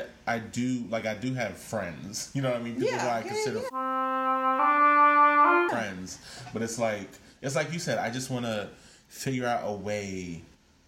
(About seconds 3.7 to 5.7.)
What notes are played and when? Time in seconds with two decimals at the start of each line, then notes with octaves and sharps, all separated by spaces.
3.73 C4
4.59 D4
5.45 F4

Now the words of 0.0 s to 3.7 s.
I, I do like I do have friends. You know what I mean? People Yeah, who I yeah, consider yeah.